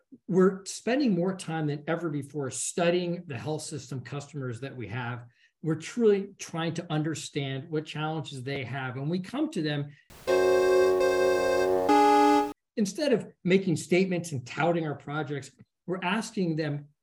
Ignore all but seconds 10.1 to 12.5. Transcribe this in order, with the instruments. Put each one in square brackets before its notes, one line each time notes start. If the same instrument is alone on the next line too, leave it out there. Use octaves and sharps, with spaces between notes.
[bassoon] F#2 [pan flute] F#4 [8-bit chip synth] C5
[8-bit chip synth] C5
[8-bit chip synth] D4 [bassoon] G#4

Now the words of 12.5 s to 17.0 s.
instead of making statements and touting our projects, we're asking them